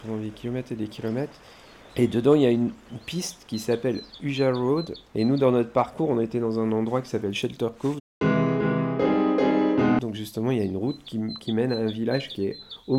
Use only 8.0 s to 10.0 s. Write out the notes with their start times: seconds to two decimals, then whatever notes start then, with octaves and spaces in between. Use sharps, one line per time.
8.21 C3 E3 G#3
8.60 C3 E3 G#3
8.99 G3 C4 D#4 G#4
9.38 G3 C4 D#4 G#4
9.78 B2 G#3 C4 D#4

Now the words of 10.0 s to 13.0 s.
Donc justement, il y a une route qui, mène à un village qui est au